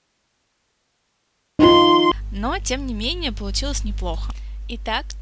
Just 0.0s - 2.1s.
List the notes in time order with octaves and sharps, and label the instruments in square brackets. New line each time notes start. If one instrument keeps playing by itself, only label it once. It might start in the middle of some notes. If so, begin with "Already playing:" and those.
[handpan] D#4 F4 [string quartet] C6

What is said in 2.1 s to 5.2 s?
но, тем не менее, получилось неплохо. Итак,